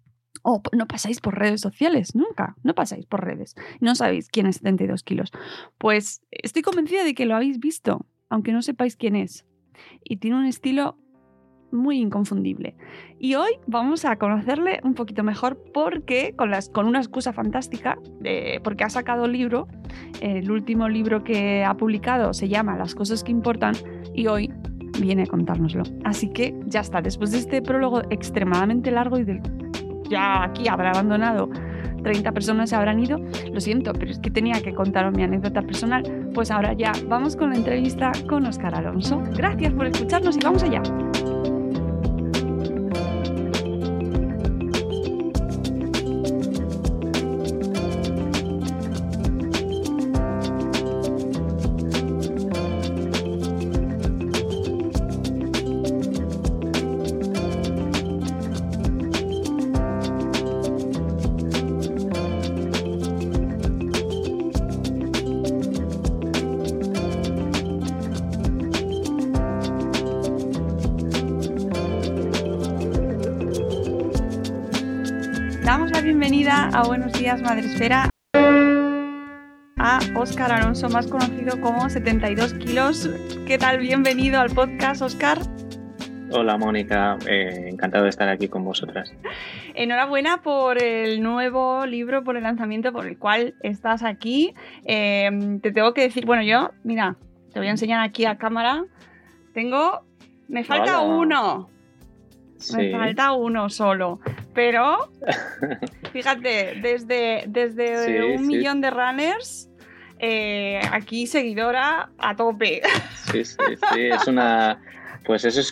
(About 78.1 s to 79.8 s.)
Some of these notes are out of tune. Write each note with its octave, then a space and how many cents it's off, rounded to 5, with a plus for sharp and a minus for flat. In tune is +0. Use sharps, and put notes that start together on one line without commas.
D4 -45